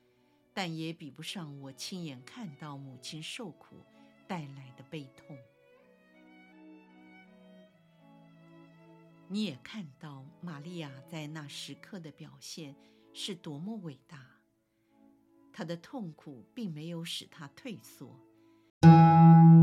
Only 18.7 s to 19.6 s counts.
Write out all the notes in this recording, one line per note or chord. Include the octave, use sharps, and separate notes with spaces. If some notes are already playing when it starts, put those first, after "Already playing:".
E3